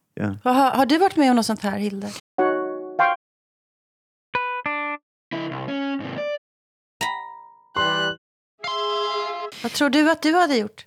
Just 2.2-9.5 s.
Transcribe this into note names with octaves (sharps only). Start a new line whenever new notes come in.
D#4 F#4 C#5 F#5
F5 G5 C6 C#6
B4
D4
D3 E4
C2
C#4
G#2 C3
D5
A#5 B5
E3 G3 C6 F#6
G#4 E5 F5 C6